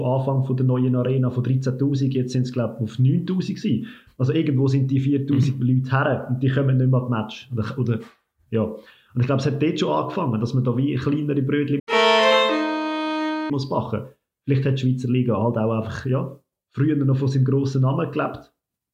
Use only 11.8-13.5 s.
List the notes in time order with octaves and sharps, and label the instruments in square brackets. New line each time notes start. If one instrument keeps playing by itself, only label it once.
[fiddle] A3 [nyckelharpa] A#4
[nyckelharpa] C5
D#4